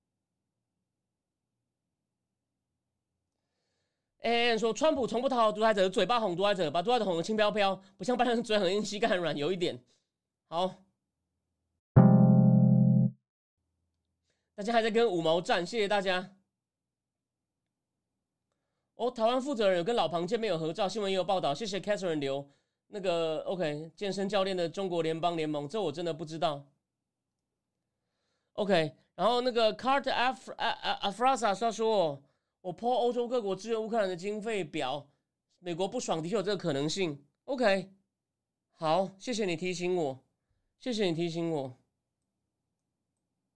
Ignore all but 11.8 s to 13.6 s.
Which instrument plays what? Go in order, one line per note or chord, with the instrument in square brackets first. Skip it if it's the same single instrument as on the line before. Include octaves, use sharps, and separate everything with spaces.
[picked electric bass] C3 F3 G3 G#3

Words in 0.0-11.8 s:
哎，说川普从不讨好独裁者，嘴巴哄独裁者，把独裁者哄得轻飘飘，不像拜登嘴很硬，膝盖很软，有一点好。